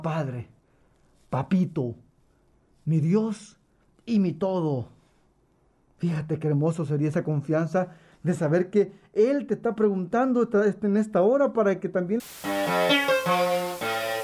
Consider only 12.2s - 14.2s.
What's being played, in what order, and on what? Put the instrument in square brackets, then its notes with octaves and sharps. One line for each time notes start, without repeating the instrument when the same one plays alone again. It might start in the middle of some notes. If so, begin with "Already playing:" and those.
[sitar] G2
F2
C#4
C5
F3
A2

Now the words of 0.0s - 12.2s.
Padre, Papito, mi Dios y mi todo. Fíjate qué hermoso sería esa confianza de saber que Él te está preguntando en esta hora para que también